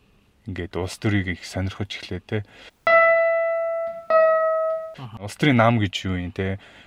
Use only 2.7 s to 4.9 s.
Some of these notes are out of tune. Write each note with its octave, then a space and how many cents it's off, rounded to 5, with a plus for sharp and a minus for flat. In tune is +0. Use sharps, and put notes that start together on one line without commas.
E5 +15
E5 -45